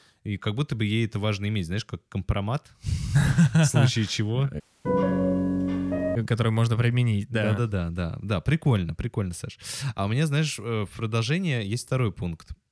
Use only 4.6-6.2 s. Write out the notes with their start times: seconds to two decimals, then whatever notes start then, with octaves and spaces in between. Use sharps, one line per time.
4.85 F#1 F#2 C#3 B4
5.02 C#5
5.92 D#5